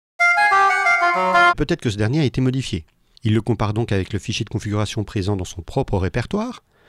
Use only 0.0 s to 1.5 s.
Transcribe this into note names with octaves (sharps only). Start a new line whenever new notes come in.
F5
G#5
G4
F#5
F5
F4
F#3
F4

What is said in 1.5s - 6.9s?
peut-être que ce dernier a été modifié. Il le compare donc avec le fichier de configuration présent dans son propre répertoire,